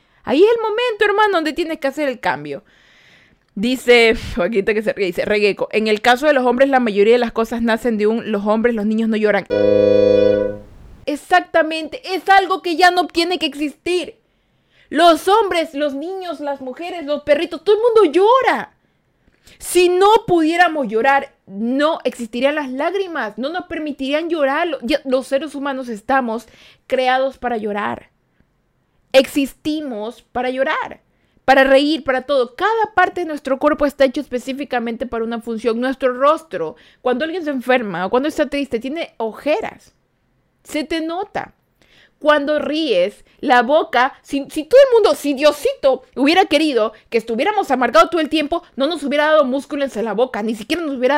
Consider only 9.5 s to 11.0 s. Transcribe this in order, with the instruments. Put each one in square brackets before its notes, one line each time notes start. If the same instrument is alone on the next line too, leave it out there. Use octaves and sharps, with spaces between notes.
[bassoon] G#2 [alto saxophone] B4